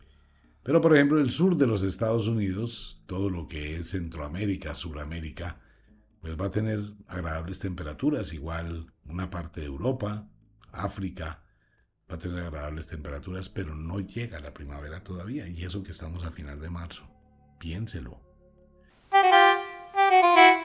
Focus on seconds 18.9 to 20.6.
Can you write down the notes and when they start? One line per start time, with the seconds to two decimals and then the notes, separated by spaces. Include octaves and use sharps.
19.13 G4
19.23 F#4
19.32 F4 G4
19.96 G4
20.10 F#4
20.23 F4
20.36 E4 F#4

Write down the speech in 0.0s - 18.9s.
Pero por ejemplo el sur de los Estados Unidos, todo lo que es Centroamérica, Suramérica, pues va a tener agradables temperaturas, igual una parte de Europa, África, va a tener agradables temperaturas, pero no llega la primavera todavía, y eso que estamos a final de marzo. Piénselo.